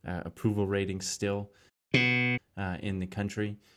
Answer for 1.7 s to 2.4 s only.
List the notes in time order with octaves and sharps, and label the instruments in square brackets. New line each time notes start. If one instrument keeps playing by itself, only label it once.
[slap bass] B2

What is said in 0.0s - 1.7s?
uh, approval rating still